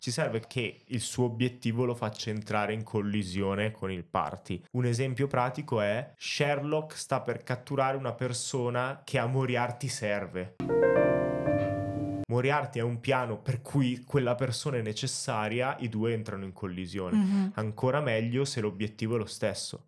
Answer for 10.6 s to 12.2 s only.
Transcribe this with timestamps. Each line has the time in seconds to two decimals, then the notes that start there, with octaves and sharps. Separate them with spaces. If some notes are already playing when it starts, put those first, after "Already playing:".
Already playing: D2 C3 F3
10.69 A#4
10.82 C5
10.96 D2 C3 F3 D5
11.46 A1 G2 D3 D5
11.96 G2 D3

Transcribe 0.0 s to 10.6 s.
Ci serve che il suo obiettivo lo faccia entrare in collisione con il party. Un esempio pratico è Sherlock sta per catturare una persona che a Moriarty serve.